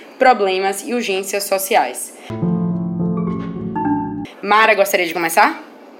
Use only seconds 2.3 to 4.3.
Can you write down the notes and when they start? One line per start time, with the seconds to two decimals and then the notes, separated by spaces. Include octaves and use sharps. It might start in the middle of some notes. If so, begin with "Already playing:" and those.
Already playing: A2 F4
2.42 F3 A3
2.71 A2
2.99 F3 A3
3.17 G#4
3.27 A1 G4
3.56 A2 F#3
3.76 D#4
3.84 A1 D4